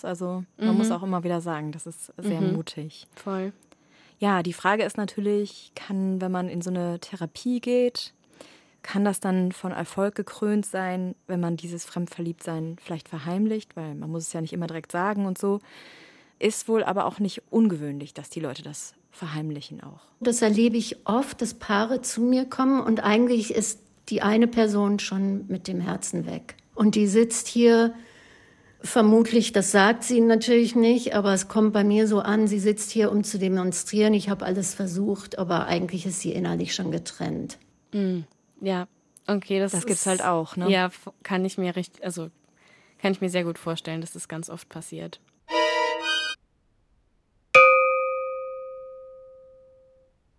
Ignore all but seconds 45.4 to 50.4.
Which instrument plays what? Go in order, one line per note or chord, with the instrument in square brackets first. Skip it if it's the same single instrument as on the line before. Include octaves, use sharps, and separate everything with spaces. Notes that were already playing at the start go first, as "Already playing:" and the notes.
[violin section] E4 A#4 B4 D#5 A#5 B5
D#6 F#6 G6
[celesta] C5 D#6 D7 D#7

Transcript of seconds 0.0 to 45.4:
Also man mhm. muss auch immer wieder sagen, das ist sehr mhm. mutig. Voll. Ja, die Frage ist natürlich, kann, wenn man in so eine Therapie geht, kann das dann von Erfolg gekrönt sein, wenn man dieses Fremdverliebtsein vielleicht verheimlicht, weil man muss es ja nicht immer direkt sagen und so. Ist wohl aber auch nicht ungewöhnlich, dass die Leute das verheimlichen auch. Das erlebe ich oft, dass Paare zu mir kommen und eigentlich ist die eine Person schon mit dem Herzen weg. Und die sitzt hier vermutlich, das sagt sie natürlich nicht, aber es kommt bei mir so an, sie sitzt hier, um zu demonstrieren, ich habe alles versucht, aber eigentlich ist sie innerlich schon getrennt. Mhm. Ja, okay, das, das gibt's halt auch, ne? Ja, kann ich mir richtig, also kann ich mir sehr gut vorstellen, dass das ganz oft passiert.